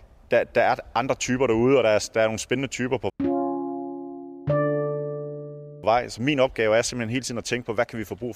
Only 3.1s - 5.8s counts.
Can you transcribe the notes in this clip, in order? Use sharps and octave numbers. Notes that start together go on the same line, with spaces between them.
C#4 F4
D3 D5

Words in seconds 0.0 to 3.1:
der, der er andre typer derude, og der er, der er nogle spændende typer på